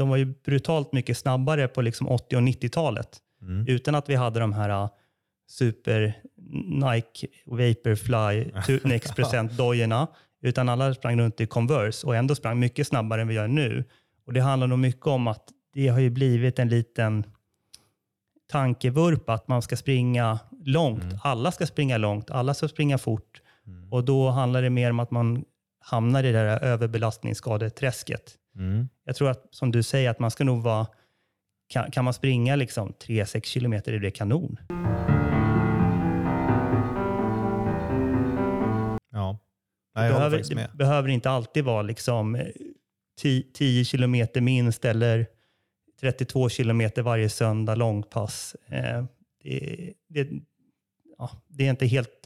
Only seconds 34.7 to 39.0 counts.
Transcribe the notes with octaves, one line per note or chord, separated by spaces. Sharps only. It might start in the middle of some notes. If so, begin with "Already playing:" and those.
Already playing: F3
E1
D2
A2
F3
F2
E3
C2
B2
B2
G3
A2
G3
E2
C3
B2
G3
A2